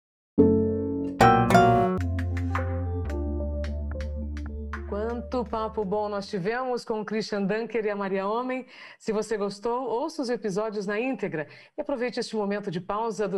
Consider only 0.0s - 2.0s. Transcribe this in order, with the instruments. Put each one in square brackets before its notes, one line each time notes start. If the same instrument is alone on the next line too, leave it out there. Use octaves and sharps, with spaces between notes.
[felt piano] F#1 A3 A4
[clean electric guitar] B1 A#2 [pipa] F#4 G5 [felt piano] A#4 E6
[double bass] F#3 [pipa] G3 F5